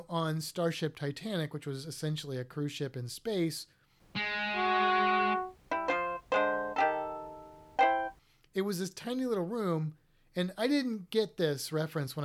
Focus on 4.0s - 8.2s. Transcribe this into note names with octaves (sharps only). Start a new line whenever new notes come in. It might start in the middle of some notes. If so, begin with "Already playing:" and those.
G#3
F#4
G3 E4
F3 F4 C5
D3 G#3 C5
D#3 G4 A4
E4 C5 G5